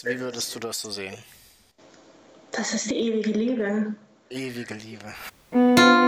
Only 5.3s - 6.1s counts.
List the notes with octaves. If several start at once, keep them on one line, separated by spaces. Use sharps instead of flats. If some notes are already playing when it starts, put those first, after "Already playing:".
B3
F4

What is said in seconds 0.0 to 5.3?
Wie würdest du das so sehen? Das ist die ewige Liebe. Ewige Liebe.